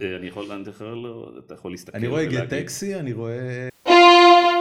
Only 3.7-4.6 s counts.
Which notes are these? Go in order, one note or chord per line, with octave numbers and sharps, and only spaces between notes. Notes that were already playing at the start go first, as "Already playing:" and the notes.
F4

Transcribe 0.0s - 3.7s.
אה, אני יכול, לא, אתה יכול להסתכל. אני רואה גט-טקסי, אני רואה